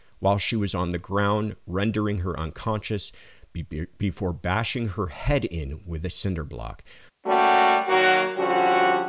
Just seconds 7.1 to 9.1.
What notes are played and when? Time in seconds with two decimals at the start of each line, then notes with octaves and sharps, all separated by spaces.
7.26 G3 A3 A#3 C#4 F#4
7.87 D#3 F#3 A#3 F#4
8.36 D3 F3 G3 C#4 F#4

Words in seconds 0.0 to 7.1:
while she was on the ground, rendering her unconscious before bashing her head in with a cinder block.